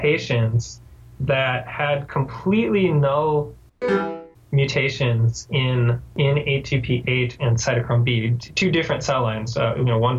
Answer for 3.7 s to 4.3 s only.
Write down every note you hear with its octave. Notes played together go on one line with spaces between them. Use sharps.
B3
G3
E3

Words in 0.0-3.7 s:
patients that had completely no